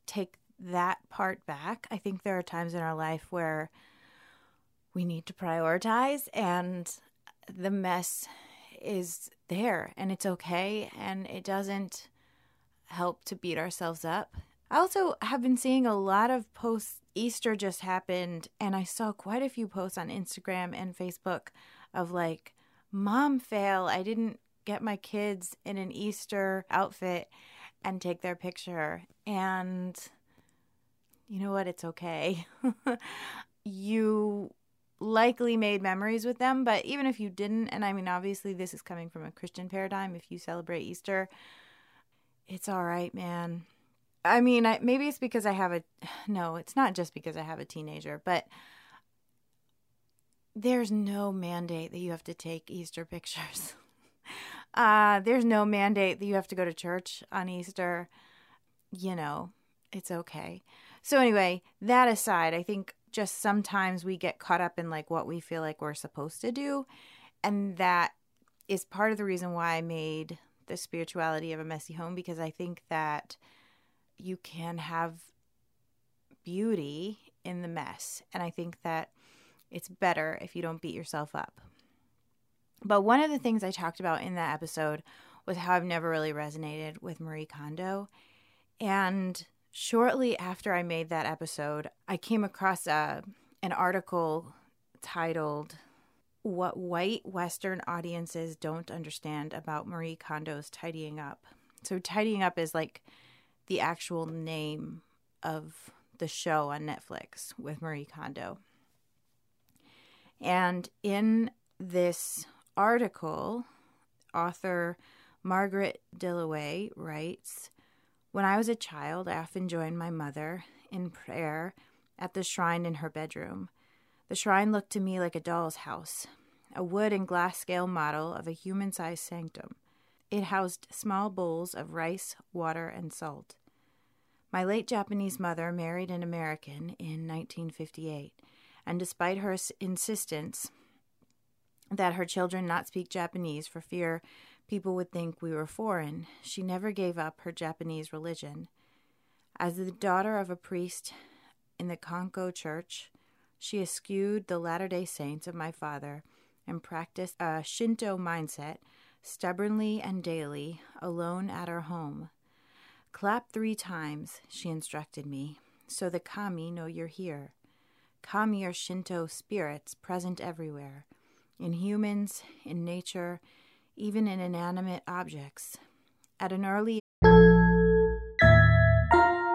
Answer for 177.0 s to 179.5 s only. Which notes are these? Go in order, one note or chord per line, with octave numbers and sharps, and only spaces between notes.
A#1 F3 A4 G#6
D#2 A2 E5 G#6 A6 B6
F4 F5 A#5